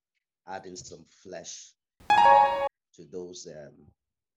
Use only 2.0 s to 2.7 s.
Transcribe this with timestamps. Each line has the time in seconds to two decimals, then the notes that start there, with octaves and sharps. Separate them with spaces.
2.10 G#5
2.18 A#5
2.25 C#5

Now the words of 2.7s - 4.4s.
to those um,